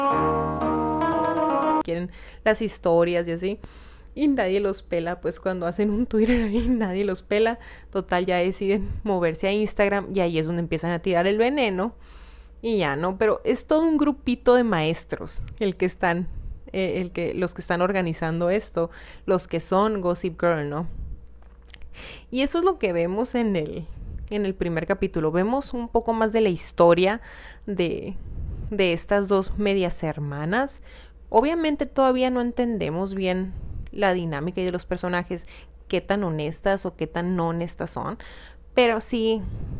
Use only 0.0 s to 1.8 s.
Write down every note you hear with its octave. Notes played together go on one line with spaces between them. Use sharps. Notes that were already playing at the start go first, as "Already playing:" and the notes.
Already playing: C#4
D#2 D#3 A#3
D#2 D#3 A#3 D#4
E4
G#2 E3 G#3 B3 D#4
E4
D#4
C#4
E3 G#3 B3 D#4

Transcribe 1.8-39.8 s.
Quieren las historias y así y nadie los pela, pues cuando hacen un Twitter ahí nadie los pela, total ya deciden moverse a Instagram y ahí es donde empiezan a tirar el veneno y ya, ¿no? Pero es todo un grupito de maestros el que están, eh, el que, los que están organizando esto, los que son Gossip Girl, ¿no? Y eso es lo que vemos en el, en el primer capítulo. Vemos un poco más de la historia de, de estas dos medias hermanas. Obviamente todavía no entendemos bien la dinámica y de los personajes, qué tan honestas o qué tan no honestas son, pero sí,